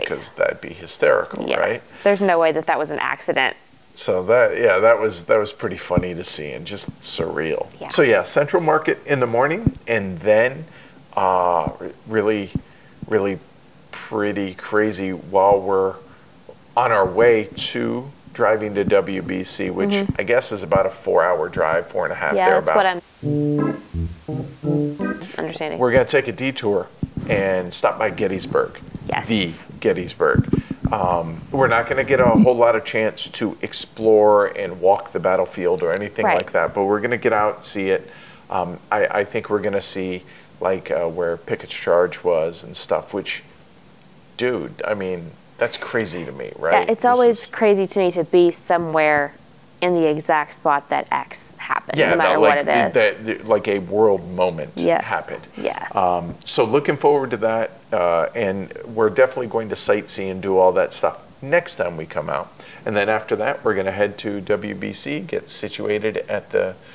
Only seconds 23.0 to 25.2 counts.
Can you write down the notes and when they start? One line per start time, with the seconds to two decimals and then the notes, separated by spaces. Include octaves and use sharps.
23.23 B2 D3
23.59 G#3 C4 E4
23.94 E2
24.28 C3 D#3
24.64 D3 E3
24.99 G3 B3 D#4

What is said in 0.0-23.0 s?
because that'd be hysterical, yes, right? there's no way that that was an accident. So that yeah, that was that was pretty funny to see and just surreal. Yeah. So yeah, Central Market in the morning, and then uh, really, really pretty crazy while we're on our way to driving to WBC, which I guess is about a four-hour drive, four and a half. Mm-hmm. Yeah, that's thereabout.